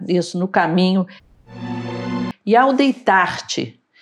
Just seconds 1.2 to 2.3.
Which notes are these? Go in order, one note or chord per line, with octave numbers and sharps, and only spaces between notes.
A#2 F#3 B3 A5
C6